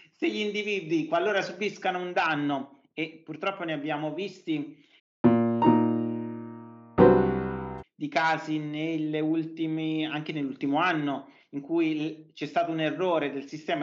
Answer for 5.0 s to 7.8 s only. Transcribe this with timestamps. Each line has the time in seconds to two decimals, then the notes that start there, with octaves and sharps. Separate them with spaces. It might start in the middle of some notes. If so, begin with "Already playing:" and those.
5.24 A#2
5.62 A#2 D#4 A#5
6.98 C2 F#3 D4 F#4 B4 C5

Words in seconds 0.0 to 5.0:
Se gli individui, qualora subiscano un danno, e purtroppo ne abbiamo visti